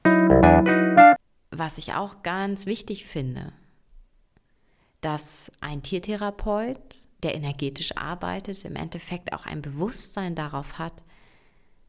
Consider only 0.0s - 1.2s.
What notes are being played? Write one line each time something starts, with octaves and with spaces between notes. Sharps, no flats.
F#3 D#4 E4
C2
E2 D4 G#5
D#4 F#4 B4
D4 F5 A5